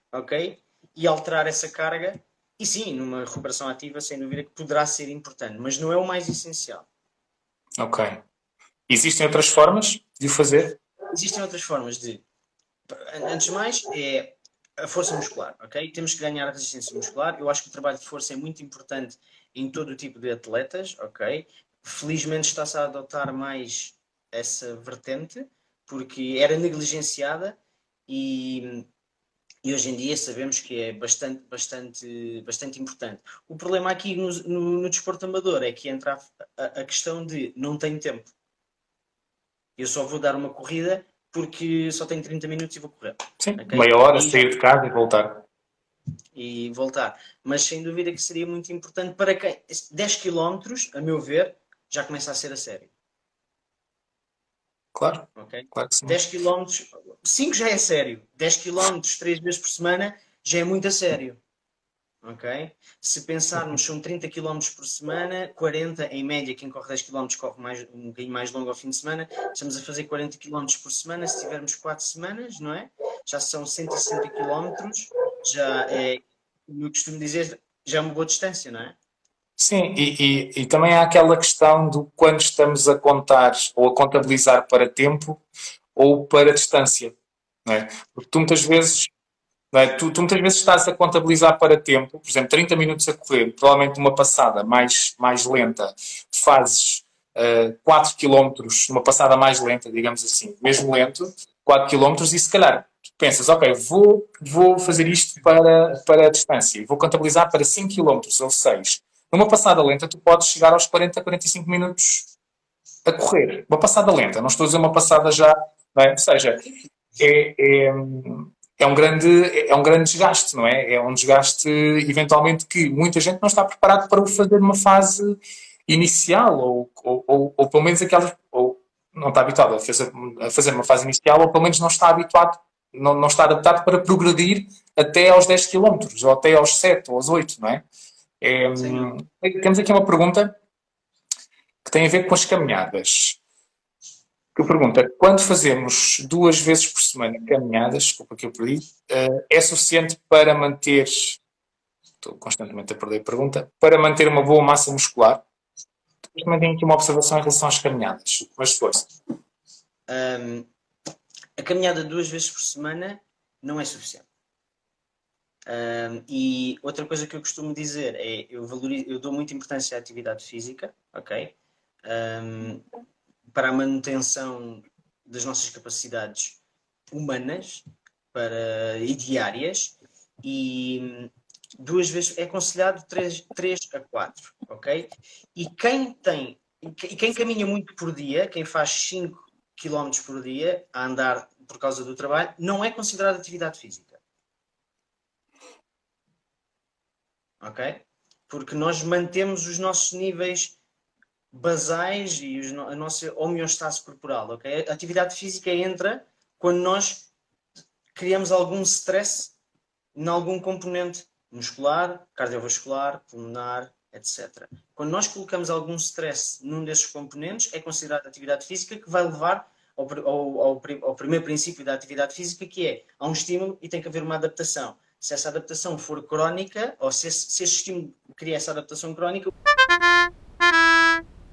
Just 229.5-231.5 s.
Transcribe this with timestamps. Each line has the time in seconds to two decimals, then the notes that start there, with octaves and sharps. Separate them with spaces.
229.66 D5
229.78 C5
229.90 F4
230.02 F4
230.61 F4
230.72 E4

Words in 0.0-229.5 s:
ok? E alterar essa carga. E sim, numa recuperação ativa, sem dúvida que poderá ser importante, mas não é o mais essencial. Ok. Existem outras formas de o fazer? Existem outras formas de. Antes de mais, é a força muscular, ok? Temos que ganhar a resistência muscular. Eu acho que o trabalho de força é muito importante em todo o tipo de atletas, ok? Felizmente está-se a adotar mais essa vertente, porque era negligenciada e, e hoje em dia sabemos que é bastante, bastante, bastante importante. O problema aqui no, no, no desporto amador é que entra a, a, a questão de não tenho tempo. Eu só vou dar uma corrida porque só tenho 30 minutos e vou correr. Sim, okay? meia hora, e, sair de casa e voltar. E voltar. Mas sem dúvida que seria muito importante para quem. 10 km, a meu ver, já começa a ser a sério. Claro. Okay? claro que sim. 10 km, 5 já é sério. 10 km 3 vezes por semana já é muito a sério ok? Se pensarmos, são 30 km por semana, 40 em média, quem corre 10 km corre mais, um bocadinho mais longo ao fim de semana, estamos a fazer 40 km por semana, se tivermos 4 semanas, não é? Já são 160 km, já é, como eu costumo dizer, já é uma boa distância, não é? Sim, e, e, e também há aquela questão do quando estamos a contar ou a contabilizar para tempo ou para distância. É? Porque tu muitas vezes é? Tu, tu, muitas vezes estás a contabilizar para tempo, por exemplo, 30 minutos a correr, provavelmente uma passada mais, mais lenta, fazes uh, 4 km numa passada mais lenta, digamos assim, mesmo lento, 4 km, e se calhar pensas, ok, vou, vou fazer isto para, para a distância, vou contabilizar para 5 km ou 6. Numa passada lenta, tu podes chegar aos 40, 45 minutos a correr. Uma passada lenta, não estou a dizer uma passada já, é? ou seja, é, é, é um grande, é um grande desgaste, não é? É um desgaste, eventualmente, que muita gente não está preparado para o fazer numa fase inicial, ou, ou, ou, ou pelo menos aquelas, ou não está habituado a fazer, a fazer uma fase inicial, ou pelo menos não está habituado, não, não está adaptado para progredir até aos 10 km, ou até aos 7 ou aos 8, não é? É temos aqui uma pergunta que tem a ver com as caminhadas que pergunta, quando fazemos duas vezes por semana caminhadas, desculpa que eu perdi, uh, é suficiente para manter, estou constantemente a perder a pergunta, para manter uma boa massa muscular? Também tenho aqui uma observação em relação às caminhadas, mas força. Um, a caminhada duas vezes por semana não é suficiente. Um, e outra coisa que eu costumo dizer é eu, valorizo, eu dou muita importância à atividade física, ok? Um, para a manutenção das nossas capacidades humanas para, e diárias e, duas vezes, é aconselhado 3, 3 a 4, ok? E quem tem, e quem caminha muito por dia, quem faz 5 km por dia a andar por causa do trabalho, não é considerado atividade física. Ok? Porque nós mantemos os nossos níveis basais e os, a nossa homeostase corporal, ok? A atividade física entra quando nós criamos algum stress em algum componente muscular, cardiovascular, pulmonar, etc. Quando nós colocamos algum stress num desses componentes, é considerado atividade física que vai levar ao, ao, ao, ao, primeiro princípio da atividade física, que é há um estímulo e tem que haver uma adaptação. Se essa adaptação for crónica, ou se esse, se esse estímulo cria essa adaptação crónica,